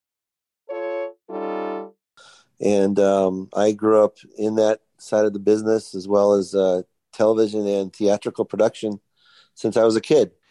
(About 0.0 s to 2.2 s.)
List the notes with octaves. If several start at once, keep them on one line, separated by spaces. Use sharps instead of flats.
F4 A4 C#5
G3 C#4 D#4 F4 A4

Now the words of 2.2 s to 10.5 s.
And um, I grew up in that side of the business as well as uh, television and theatrical production since I was a kid.